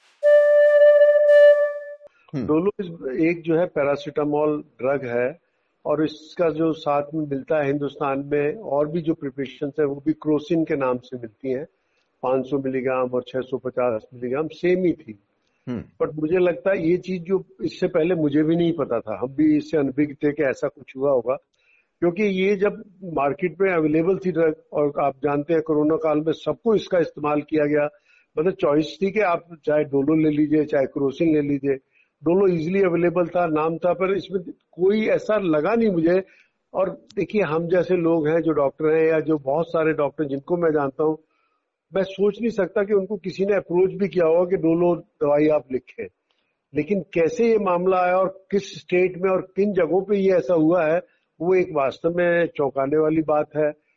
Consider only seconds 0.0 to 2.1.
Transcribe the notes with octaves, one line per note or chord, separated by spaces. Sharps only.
D5
D5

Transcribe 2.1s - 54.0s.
हम्म। डोलो एक जो है पैरासिटामोल ड्रग है और इसका जो साथ में मिलता है हिंदुस्तान में और भी जो प्रिपरेशन है वो भी क्रोसिन के नाम से मिलती है। 500 मिलीग्राम और 650 मिलीग्राम सेम ही थी। But hmm. मुझे लगता है ये चीज़ जो इससे पहले मुझे भी नहीं पता था, हम भी इससे अनभिज्ञ थे कि ऐसा कुछ हुआ होगा। क्योंकि ये जब मार्केट में अवेलेबल थी ड्रग और आप जानते हैं कोरोना काल में सबको इसका इस्तेमाल किया गया। मतलब चॉइस थी कि आप चाहे डोलो ले लीजिए, चाहे क्रोसिन ले लीजिए। डोलो इजिली अवेलेबल था, नाम था, पर इसमें कोई ऐसा लगा नहीं मुझे। और देखिए, हम जैसे लोग हैं जो डॉक्टर हैं या जो बहुत सारे डॉक्टर जिनको मैं जानता हूँ मैं सोच नहीं सकता कि उनको किसी ने अप्रोच भी किया होगा कि डोलो दवाई आप लिखें। लेकिन कैसे ये मामला आया और किस स्टेट में और किन जगहों पे ये ऐसा हुआ है वो एक वास्तव में चौंकाने वाली बात है।